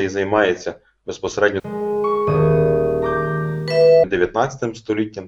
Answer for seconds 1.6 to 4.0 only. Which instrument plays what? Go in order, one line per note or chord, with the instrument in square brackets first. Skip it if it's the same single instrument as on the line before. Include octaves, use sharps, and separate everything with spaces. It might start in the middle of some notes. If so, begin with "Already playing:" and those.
[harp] G#3
C#6
D#1 D#6 D#7
A#5 D6 G6
[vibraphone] B4 E5